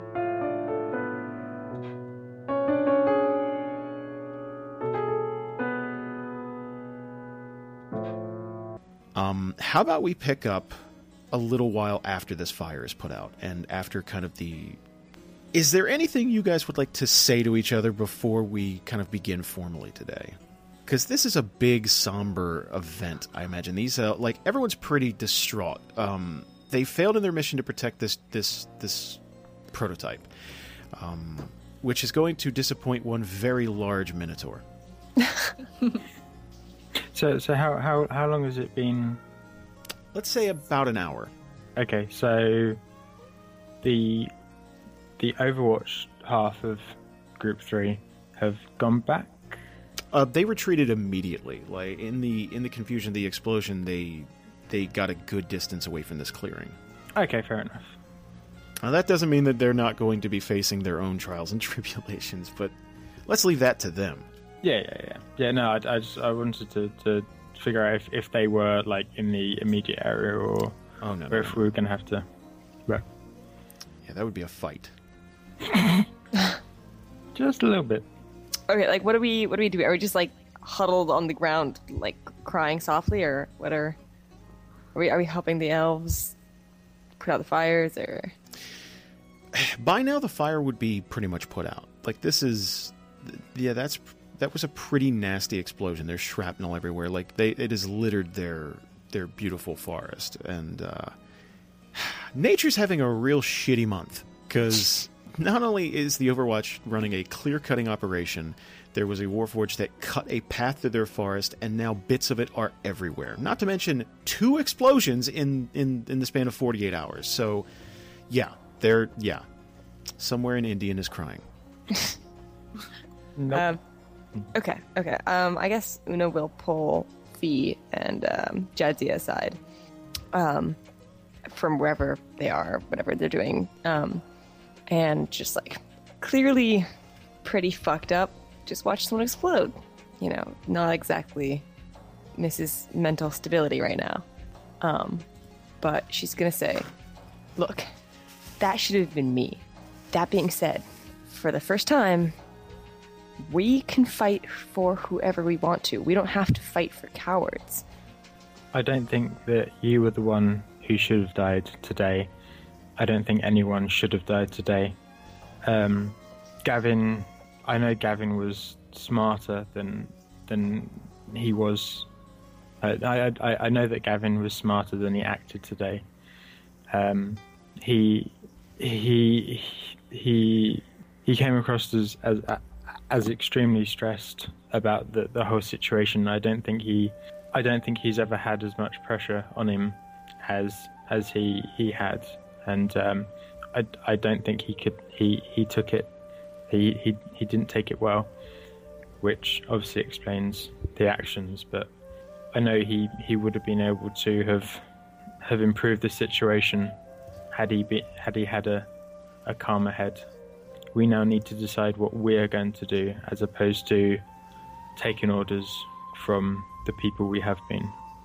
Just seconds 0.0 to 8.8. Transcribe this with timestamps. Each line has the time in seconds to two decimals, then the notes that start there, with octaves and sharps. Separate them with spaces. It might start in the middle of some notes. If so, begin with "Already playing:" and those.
Already playing: A2 F3
0.15 F4 F5
0.41 D4 D5
0.68 A4
0.93 B3 B4
1.71 B2
2.48 C#4 C#5
2.68 D4 D5
2.87 C#4 C#5
3.07 G#4
4.81 B2 A4
4.94 G#4
5.08 A4
5.59 B3 B4
7.92 A2 F3